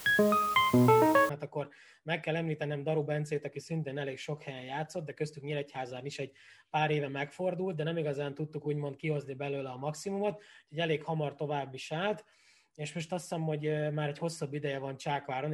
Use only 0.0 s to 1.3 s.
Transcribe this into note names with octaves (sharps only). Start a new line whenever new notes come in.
G#6
G#3
D#6
C6
B2
A4
D#4
C#5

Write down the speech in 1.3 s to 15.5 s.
hát akkor meg kell említenem Daru Bencét, aki szintén elég sok helyen játszott, de köztük Nyíregyházán is egy pár éve megfordult, de nem igazán tudtuk úgymond kihozni belőle a maximumot, úgyhogy elég hamar tovább is állt. És most azt hiszem, hogy már egy hosszabb ideje van Csákváron,